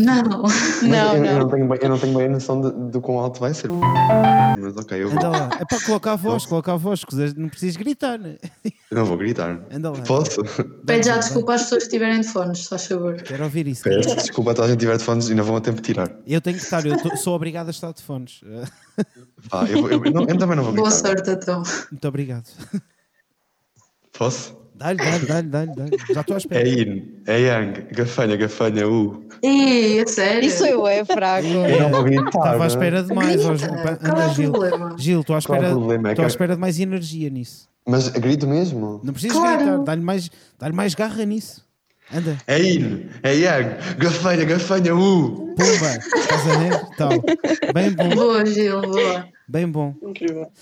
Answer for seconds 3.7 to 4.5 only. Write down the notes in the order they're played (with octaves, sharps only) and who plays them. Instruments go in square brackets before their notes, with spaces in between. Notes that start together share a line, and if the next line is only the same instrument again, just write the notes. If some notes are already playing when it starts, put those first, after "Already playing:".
Already playing: [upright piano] F3
C3 B5
A5
A3 E5
G5
C3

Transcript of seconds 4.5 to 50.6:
mas ok, eu, Anda lá. É para colocar a voz, colocar a voz, que não precisas gritar, né? eu não vou gritar. Anda lá. Posso? Pede já desculpa às pessoas que estiverem de fones, se faz favor. Quero ouvir isso. Peço desculpa a toda a gente tiver de fones e não vão a tempo de tirar. Eu tenho que estar, eu tô- sou obrigado a estar de fones. Vá, eu, eu, não- eu também não vou Boa gritar. sorte, então. Muito obrigado. Posso? Dá-lhe, dá-lhe, dá-lhe, dá-lhe, dá-lhe. Já estou à É espera. In, é Yang, gafanha, gafanha, U. Ih, é sério? Isso eu é fraco. Eu não vou gritar. Estava à espera de mais. é Anda, o Gil. problema? Gil, estou à é espera, problema? É estou à que- espera de mais energia nisso. Mas grito mesmo. Não precisas Claro. gritar, dá-lhe mais, dá mais garra nisso. Anda, É In, é Yang, gafanha, gafanha, U. pumba, estás a ver? Tal. Bem bom, Boa, Gil, boa. bem bom. Incrível.